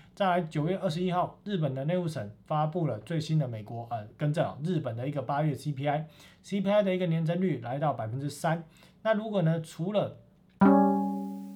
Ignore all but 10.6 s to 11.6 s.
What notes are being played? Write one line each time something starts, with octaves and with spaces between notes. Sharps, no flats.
G3 C#4